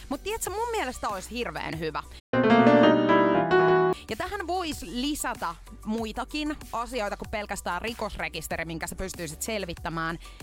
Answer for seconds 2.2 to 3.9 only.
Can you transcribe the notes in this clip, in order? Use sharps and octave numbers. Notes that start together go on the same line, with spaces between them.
B2 C4
A3
A#3
B2
D4
G3 D#4
G3 E4
E3 F4
F#4
E3
F#4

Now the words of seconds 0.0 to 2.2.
Mutta tiedätkö, mun mielestä olisi hirveän hyvä.